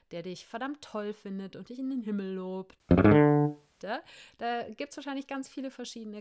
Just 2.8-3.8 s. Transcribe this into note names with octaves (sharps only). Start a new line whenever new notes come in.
F2
F#2
G#2
D3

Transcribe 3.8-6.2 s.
Da gibt es wahrscheinlich ganz viele verschiedene